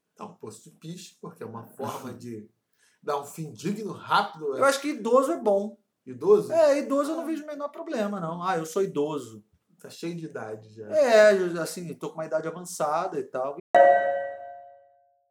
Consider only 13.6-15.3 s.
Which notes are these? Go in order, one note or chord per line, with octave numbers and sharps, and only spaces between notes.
C#5 F5